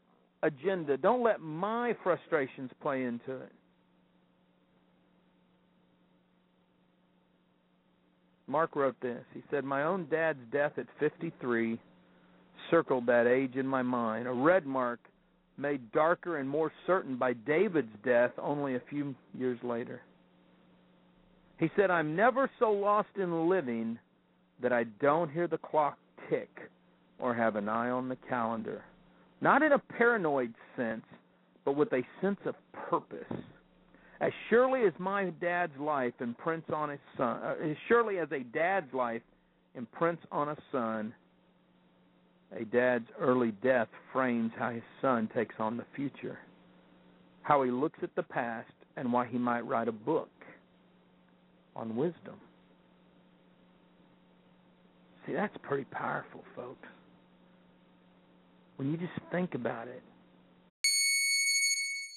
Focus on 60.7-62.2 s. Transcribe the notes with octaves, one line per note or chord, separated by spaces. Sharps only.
C#7